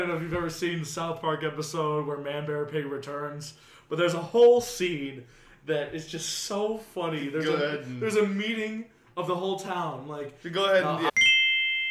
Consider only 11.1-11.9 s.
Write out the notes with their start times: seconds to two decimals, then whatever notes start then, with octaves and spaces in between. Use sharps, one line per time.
11.17 C7
11.21 G7
11.26 E7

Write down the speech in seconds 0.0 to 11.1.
don't know if you've ever seen the South Park episode where Man Bear Pig returns, but there's a whole scene that is just so funny. There's Good. a there's a meeting of the whole town, like Go ahead uh, and yeah.